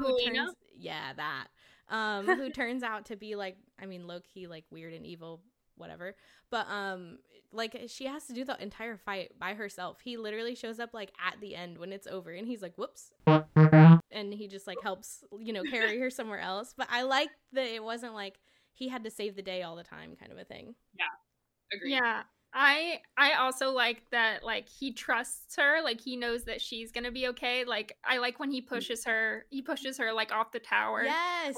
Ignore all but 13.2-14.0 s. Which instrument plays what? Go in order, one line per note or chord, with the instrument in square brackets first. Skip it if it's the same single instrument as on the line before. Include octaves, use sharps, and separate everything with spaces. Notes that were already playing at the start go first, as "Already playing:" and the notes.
[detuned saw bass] D#3
D#3
D#3
E3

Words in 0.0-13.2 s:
who turns yeah that um who turns out to be like i mean low-key like weird and evil whatever. But um like she has to do the entire fight by herself. He literally shows up like at the end when it's over and he's like whoops